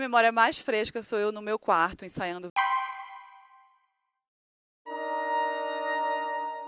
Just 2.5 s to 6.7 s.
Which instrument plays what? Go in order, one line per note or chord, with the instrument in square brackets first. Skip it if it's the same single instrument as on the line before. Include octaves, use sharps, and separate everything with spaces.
[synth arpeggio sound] G5 B5 C6
[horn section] D4 D#4 A#4 A#5